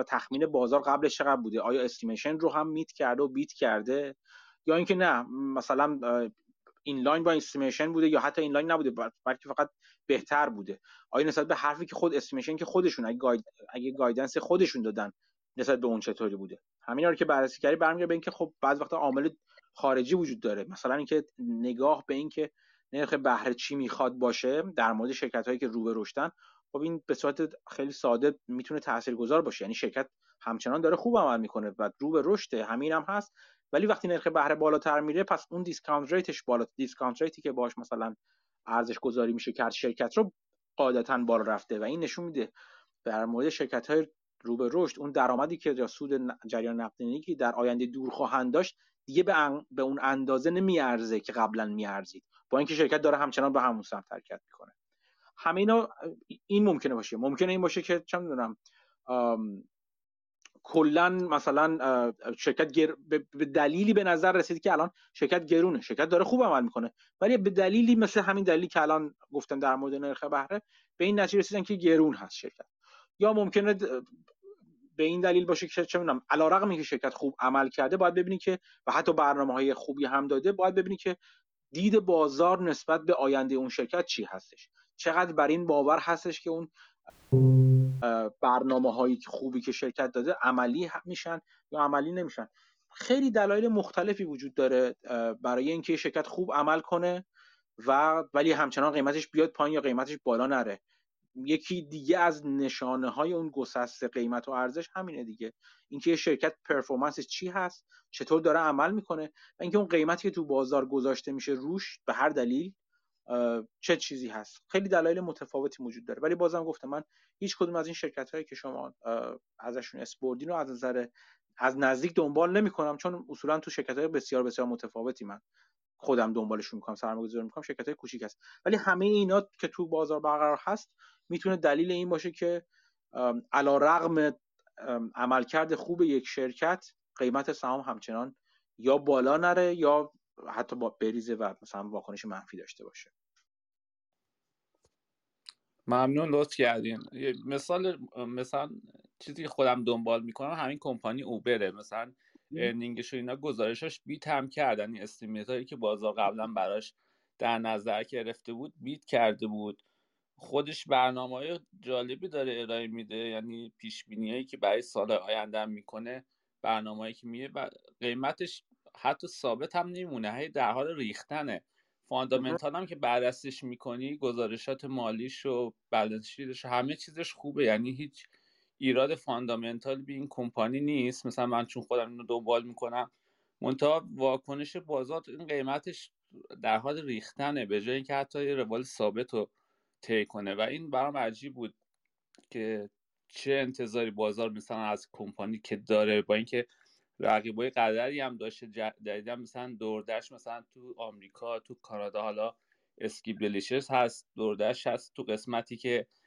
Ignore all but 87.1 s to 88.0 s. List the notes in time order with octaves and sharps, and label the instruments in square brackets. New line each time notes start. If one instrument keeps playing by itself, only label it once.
[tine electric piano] C3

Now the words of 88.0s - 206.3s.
برنامه هایی خوبی که شرکت داده عملی میشن یا عملی نمیشن. خیلی دلایل مختلفی وجود داره برای اینکه شرکت خوب عمل کنه و ولی همچنان قیمتش بیاد پایین یا قیمتش بالا نره. یکی دیگه از نشانه های اون گسست قیمت و ارزش همینه دیگه. اینکه یه شرکت پرفورمنسش چی هست؟ چطور داره عمل می‌کنه؟ و اینکه اون قیمتی که تو بازار گذاشته میشه روش به هر دلیل چه چیزی هست؟ خیلی دلایل متفاوتی وجود داره. ولی بازم گفتم من هیچ کدوم از این شرکت هایی که شما ازشون اسپوردین رو از نظر از نزدیک دنبال نمی کنم چون اصولا تو شرکت های بسیار بسیار متفاوتی من خودم دنبالشون می‌کنم سرمایه‌گذاری می‌کنم شرکت های کوچیک هست. ولی همه اینا که تو بازار برقرار هست می‌تونه دلیل این باشه که علا رغم عملکرد خوب یک شرکت قیمت سهام همچنان یا بالا نره یا حتی با بریزه و مثلا واکنش منفی داشته باشه. ممنون لطف کردین. مثال مثلا چیزی که خودم دنبال می‌کنم همین کمپانی اوبره. مثلا ارنینگش و اینا گزارشاش بیت هم کردن. این استیمیت هایی که بازار قبلا براش در نظر گرفته بود بیت کرده بود. خودش برنامه های جالبی داره ارائه میده یعنی پیش هایی که برای سال آینده می‌کنه برنامه هایی که میه و قیمتش حتی ثابت هم نمیمونه هی در حال ریختنه. fundamental هم که بررسیش می‌کنی گزارشات مالیش و بلنس همه چیزش خوبه. یعنی هیچ ایراد fundamental به این کمپانی نیست. مثلا من چون خودم اینو دنبال می‌کنم منتها واکنش بازار این قیمتش در حال ریختنه به جای اینکه حتی یه روال ثابت رو طی کنه. و این برام عجیب بود که چه انتظاری بازار مثلا از کمپانی که داره با اینکه رقیبای قدری هم داشته دیدم مثلا دوردش مثلا تو آمریکا تو کانادا حالا اسکیپ دلیشس هست دوردش هست تو قسمتی که